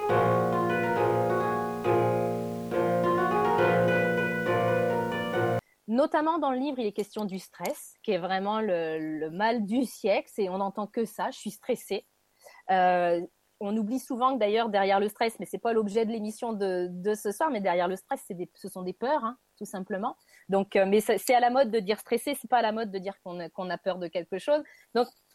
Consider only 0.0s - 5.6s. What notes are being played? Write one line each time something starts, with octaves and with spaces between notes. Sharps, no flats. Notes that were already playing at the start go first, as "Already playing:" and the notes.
Already playing: G#4
A#2 F3 F#4
F4
B4
A#4
A#2 F3 G#4
F#4
G#4
A#2 F3 G#4
A#2 F3
F4
F#4
G#4
A#4
A#2 F3 B4
B4
B4
A#2 F3 D5
B4
A#4
D5
A#2 F3 F#5